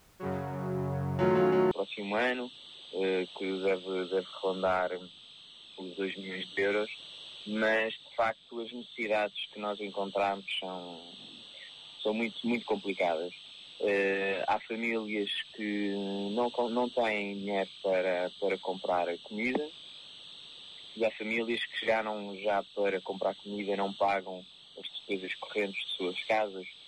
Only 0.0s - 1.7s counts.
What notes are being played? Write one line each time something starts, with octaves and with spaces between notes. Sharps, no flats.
F#2 C#3 F#3
D#3 F#3 A3 C#4 F4
F#3
F#3